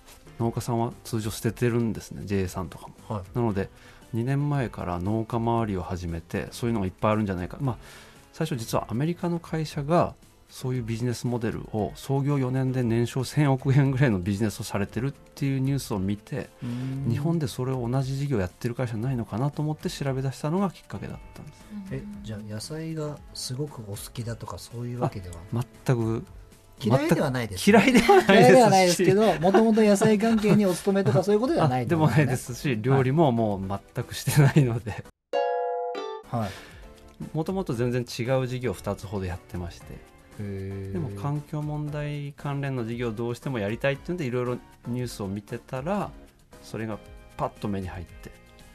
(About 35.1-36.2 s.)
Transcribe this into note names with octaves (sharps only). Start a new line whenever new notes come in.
B4 C#5 F5 G#5
G4 A4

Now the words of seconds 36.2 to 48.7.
はい。もともと全然違う事業2つほどやってまして ででも環境問題関連の事業をどうしてもやりたいっていうんでいろいろニュースを見てたらそれがパッと目に入って